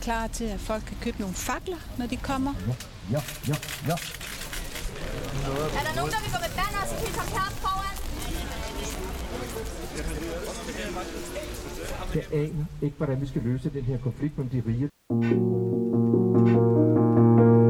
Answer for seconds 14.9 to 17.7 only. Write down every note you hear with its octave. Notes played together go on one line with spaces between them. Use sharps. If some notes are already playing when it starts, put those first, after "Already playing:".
A#2
F#3
A#3
A#2
A#2
F#3
A#2
A#3
D#4
A#2
A#2
A#3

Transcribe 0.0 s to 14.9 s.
klar til, at folk kan købe nogle fakler, når de kommer. Ja, ja, ja. Er der nogen, der vil gå med banner, så kan I komme herop foran? Jeg aner ikke, hvordan vi skal løse den her konflikt mellem de rige og